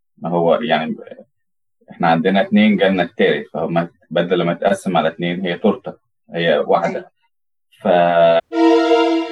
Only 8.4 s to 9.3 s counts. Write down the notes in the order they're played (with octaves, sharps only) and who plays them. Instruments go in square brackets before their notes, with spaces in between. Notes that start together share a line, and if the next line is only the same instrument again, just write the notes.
[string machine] E4 A#4 F5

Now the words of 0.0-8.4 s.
ما هو يعني إحنا عندنا اثنين جالنا التالت فهم بدل لما تقسم على اثنين هي تورتة هي واحدة. ف,